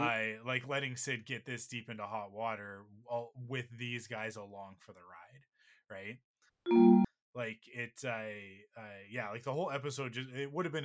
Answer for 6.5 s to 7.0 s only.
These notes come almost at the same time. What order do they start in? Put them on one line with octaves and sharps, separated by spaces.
F4 A#3 G3